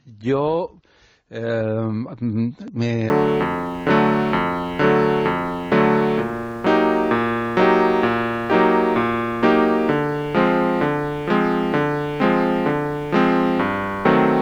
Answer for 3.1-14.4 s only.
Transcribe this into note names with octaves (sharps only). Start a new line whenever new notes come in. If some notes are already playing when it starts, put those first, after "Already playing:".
Already playing: D3 F#3 A3
F2
D3 F#3 A3
F2
D3 F#3 A3
F2
D3 F#3 A3
A#2
F#3 A#3 D#4 G4
A#2
F#3 A#3 D#4 G4
A#2
F#3 A#3 D#4 G4
A#2
F#3 A#3 D#4 G4
D3
F3 G#3 C4
D3
F3 G#3 C4
D3
F3 G#3 C4
D3
F3 G#3 C4
G2
D#3 F#3 A3 C4